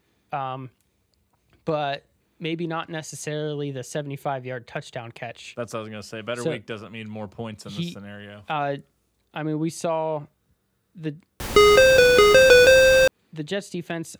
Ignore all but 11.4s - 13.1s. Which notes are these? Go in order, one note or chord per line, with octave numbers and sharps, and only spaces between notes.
G#4
C5
B4
G#4
C5
B4
C5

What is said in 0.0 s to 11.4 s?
Um, but maybe not necessarily the 75 yard touchdown catch. That's what I was gonna say. Better So- week doesn't mean more points in He- this scenario. Uh, I mean, we saw the